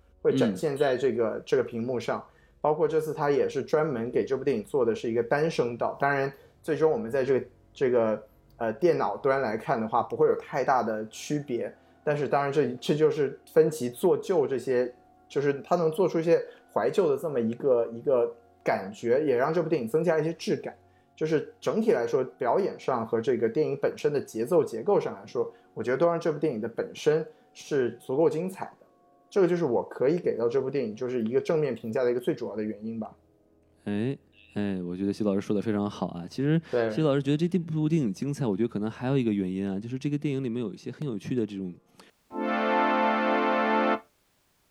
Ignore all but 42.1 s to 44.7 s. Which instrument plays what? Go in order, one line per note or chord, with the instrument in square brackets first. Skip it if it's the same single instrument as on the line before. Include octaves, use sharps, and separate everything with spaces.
[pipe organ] A3 C4 D4 F4 A4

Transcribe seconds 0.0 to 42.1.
会展现在这个这个屏幕上，包括这次它也是专门给这部电影做的是一个单声道，当然最终我们在这个。这个呃电脑端来看的话，不会有太大的区别。但是当然，这这就是分歧做旧这些，就是他能做出一些怀旧的这么一个一个感觉，也让这部电影增加一些质感。就是整体来说，表演上和这个电影本身的节奏结构上来说，我觉得都让这部电影的本身是足够精彩的。这个就是我可以给到这部电影就是一个正面评价的一个最主要的原因吧。哎。哎，我觉得徐老师说的非常好啊。其实，徐老师觉得这部电影精彩，我觉得可能还有一个原因啊，就是这个电影里面有一些很有趣的这种